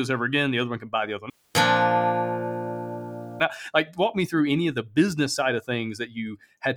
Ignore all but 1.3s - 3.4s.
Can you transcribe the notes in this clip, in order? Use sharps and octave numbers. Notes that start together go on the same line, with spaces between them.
A#2 F3 D4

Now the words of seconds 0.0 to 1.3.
do this ever again, the other one can buy the other one.